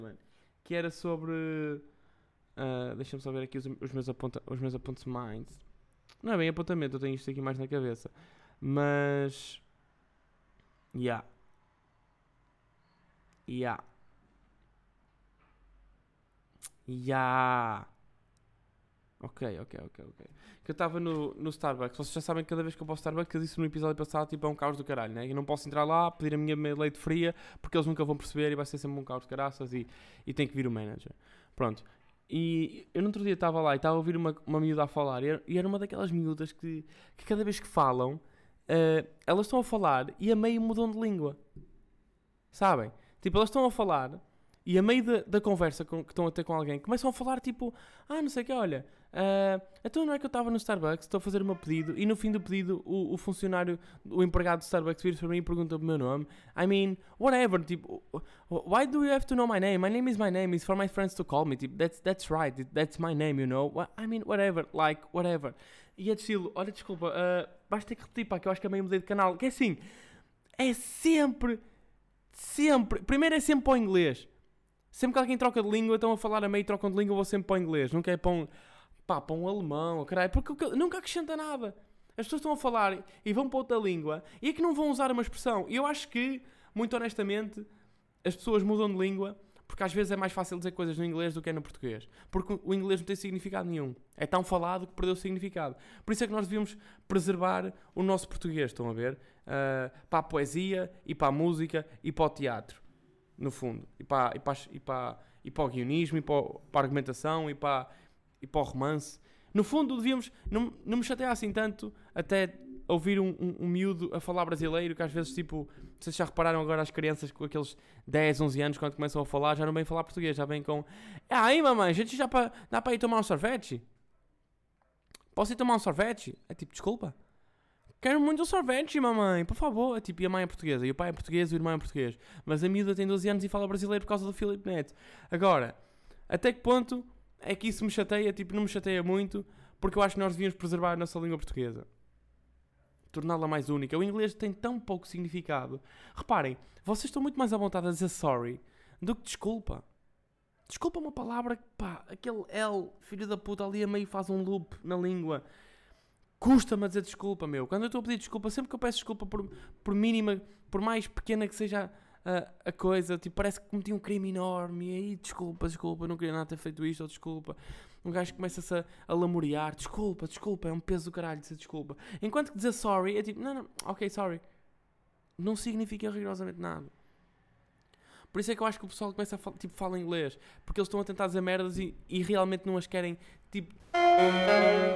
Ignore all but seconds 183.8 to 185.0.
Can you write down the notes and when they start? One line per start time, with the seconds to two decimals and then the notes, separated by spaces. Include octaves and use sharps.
183.94 F4
184.18 F#3
184.47 G#3
184.61 F#3